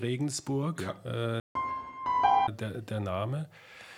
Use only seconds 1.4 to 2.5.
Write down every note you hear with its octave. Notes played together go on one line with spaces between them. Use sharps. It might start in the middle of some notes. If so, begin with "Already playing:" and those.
C6
B5
G5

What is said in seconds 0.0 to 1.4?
Regensburg, ja.